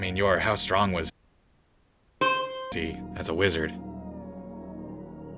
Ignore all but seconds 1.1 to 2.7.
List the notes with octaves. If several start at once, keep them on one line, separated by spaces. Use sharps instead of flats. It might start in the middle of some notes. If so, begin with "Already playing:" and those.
C5